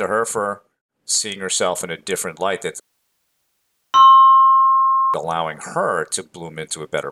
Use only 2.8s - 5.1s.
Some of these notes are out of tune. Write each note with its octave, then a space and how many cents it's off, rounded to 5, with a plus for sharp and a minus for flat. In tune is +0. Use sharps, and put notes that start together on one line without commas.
C6 +30 E6 +0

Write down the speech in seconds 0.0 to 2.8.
to her for seeing herself in a different light that's